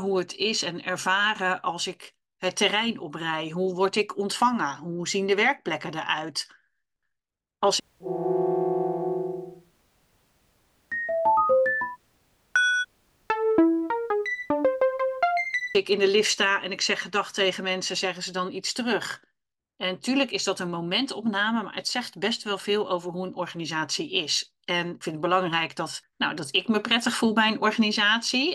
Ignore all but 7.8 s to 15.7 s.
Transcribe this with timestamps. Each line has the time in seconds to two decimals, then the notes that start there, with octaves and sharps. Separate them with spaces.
8.04 E3 F3 F#4
10.92 A#6
11.09 E5
11.25 A5
11.37 D#6
11.49 C5
11.66 A6
11.81 B5
12.56 F#6
13.30 A4
13.58 E4
13.90 A#4
14.10 G#4
14.26 B6
14.50 D4
14.65 C5
14.81 C5
14.99 C5
15.23 F5
15.37 C7
15.54 B6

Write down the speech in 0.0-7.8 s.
hoe het is en ervaren als ik het terrein oprij. Hoe word ik ontvangen? Hoe zien de werkplekken eruit? Als